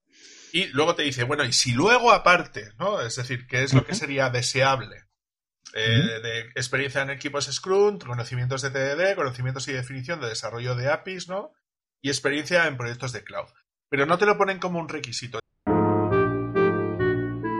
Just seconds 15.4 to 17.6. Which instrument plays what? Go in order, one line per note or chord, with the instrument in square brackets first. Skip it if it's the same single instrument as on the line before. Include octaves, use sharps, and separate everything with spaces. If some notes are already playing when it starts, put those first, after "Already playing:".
[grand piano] G#2 F3 A3
[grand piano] A#1 [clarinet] G4
[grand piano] G#2 F3 A3 [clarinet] G4
[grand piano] A#1 [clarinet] F#4
[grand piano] A3 [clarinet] E4